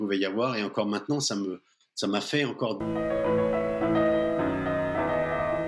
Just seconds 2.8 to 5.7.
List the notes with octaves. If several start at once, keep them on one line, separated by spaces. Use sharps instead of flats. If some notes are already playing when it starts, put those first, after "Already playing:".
Already playing: A2 E3 D#5
D#5
C#5
A2 E3 B4
C#5
E5
A2 E3 E5
D#5
F#2 D#3
D#5
E2 D#3 E5
D#5
D#5
E5
D#5
E3